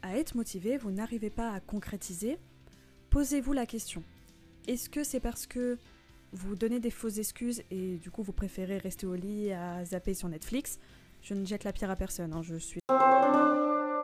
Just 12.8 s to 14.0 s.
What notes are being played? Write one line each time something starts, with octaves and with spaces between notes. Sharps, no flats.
C4
C5
C#5
D4
D4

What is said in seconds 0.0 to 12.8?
être motivé, vous n'arrivez pas à concrétiser, posez-vous la question. Est-ce que c'est parce que vous donnez des fausses excuses et du coup vous préférez rester au lit à zapper sur Netflix? Je ne jette la pierre à personne, hein, je suis